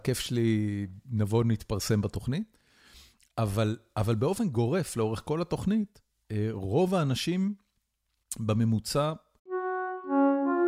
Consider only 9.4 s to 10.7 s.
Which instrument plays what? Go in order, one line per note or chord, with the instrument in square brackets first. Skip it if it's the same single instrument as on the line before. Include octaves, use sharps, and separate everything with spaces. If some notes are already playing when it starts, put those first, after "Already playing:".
[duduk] F#4
C#4
F4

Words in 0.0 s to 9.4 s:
הכיף שלי נבוא נתפרסם בתוכנית. אבל, אבל באופן גורף, לאורך כל התוכנית, רוב האנשים בממוצע